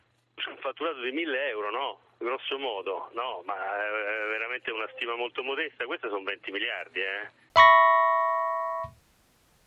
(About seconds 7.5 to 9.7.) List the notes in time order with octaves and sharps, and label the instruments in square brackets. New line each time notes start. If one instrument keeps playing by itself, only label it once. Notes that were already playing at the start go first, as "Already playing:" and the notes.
[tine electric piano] E5 B5 C#6 A#6